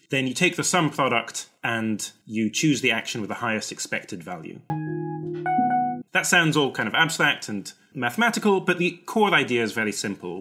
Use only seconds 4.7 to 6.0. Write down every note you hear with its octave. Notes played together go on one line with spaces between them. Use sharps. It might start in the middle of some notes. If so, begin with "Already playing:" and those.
Already playing: D#3 G#5
F4
F4
F#5
B3
F#5